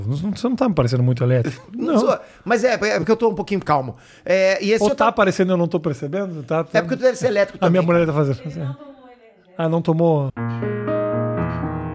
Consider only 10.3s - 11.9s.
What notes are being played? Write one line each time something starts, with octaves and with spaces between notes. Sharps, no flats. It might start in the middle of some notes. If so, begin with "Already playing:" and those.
A#2
G#3
D#4
A#2
E2
D#3